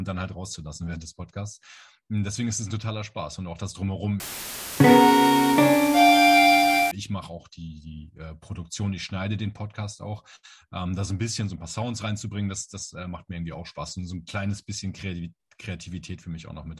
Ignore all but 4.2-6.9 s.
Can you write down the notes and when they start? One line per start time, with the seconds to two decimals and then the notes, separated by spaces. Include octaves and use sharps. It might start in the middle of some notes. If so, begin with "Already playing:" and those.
4.80 C#3 B3 F#4 A#4
5.58 C#4 D4
5.94 F5 G5